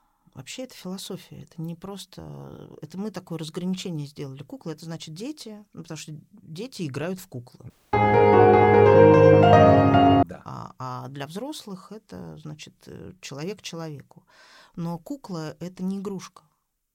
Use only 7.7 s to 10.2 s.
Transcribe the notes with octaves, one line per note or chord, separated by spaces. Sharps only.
G#2 G#4
G#2 A#4
G#2 F#4
G#2 G#4
G#2 A#4
C5
D#3 A#4
G#2 C5
G#2
F5
F#2 D#5
C#3
F#2 F5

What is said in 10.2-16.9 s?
Да. А, а для взрослых это, значит, человек человеку. Но кукла— это не игрушка.